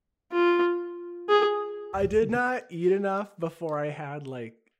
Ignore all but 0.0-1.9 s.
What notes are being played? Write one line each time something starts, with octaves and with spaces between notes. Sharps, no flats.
F4
G#4